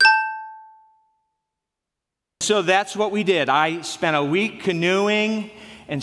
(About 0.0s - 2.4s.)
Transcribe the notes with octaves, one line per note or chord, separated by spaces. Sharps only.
A5 G6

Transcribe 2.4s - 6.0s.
so that's what we did. I spent a week canoeing and